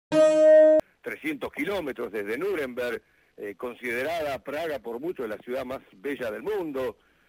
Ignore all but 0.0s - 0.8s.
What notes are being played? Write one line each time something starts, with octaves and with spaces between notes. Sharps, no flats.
D#4